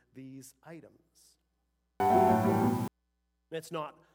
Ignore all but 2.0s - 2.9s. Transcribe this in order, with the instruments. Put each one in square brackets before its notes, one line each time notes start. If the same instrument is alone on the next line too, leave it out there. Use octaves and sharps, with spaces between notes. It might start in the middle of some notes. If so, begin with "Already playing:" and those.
Already playing: [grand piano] G2 F#5
F#3 A3 G5
A2 G5
E3 G3
B2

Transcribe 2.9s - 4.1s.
And it's not